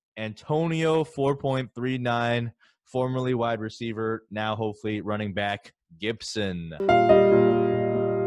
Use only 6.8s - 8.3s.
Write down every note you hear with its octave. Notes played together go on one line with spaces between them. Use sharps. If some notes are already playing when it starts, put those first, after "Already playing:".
Already playing: G3
A#2 F5
G3 D#5
A#2
G3
A#2
G3